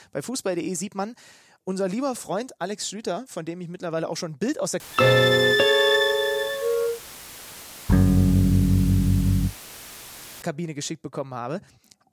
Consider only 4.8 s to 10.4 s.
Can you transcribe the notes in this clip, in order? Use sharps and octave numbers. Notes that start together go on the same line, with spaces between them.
F#2 B2 G#4 C5 E6 A6
A4 C#5
A#4
G1 F#2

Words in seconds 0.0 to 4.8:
Bei Fußball.de sieht man, unser lieber Freund Alex Schlüter, von dem ich mittlerweile auch schon ein Bild aus der